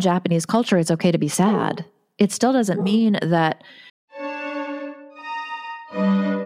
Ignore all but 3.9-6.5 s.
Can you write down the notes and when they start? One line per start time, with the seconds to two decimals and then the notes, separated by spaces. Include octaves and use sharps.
4.14 D4 C#5 A5
5.17 A#5 D#6
5.90 G3 D4 B4 D#5